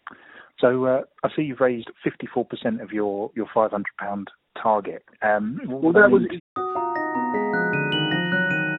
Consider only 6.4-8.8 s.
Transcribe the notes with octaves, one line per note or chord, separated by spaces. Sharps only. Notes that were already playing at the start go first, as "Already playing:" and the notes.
F#4 D#6
F4 A#5
D#4 A#6
B3 A#5
G#3 B6
F3 F#6
D3 D#7
D#3 F#7
F3 A#6
F#3 F#6
D#3 D#7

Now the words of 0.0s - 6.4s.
So uh, I see you've raised 54% of your your 500 pound target. Um, Well, that was mean to you?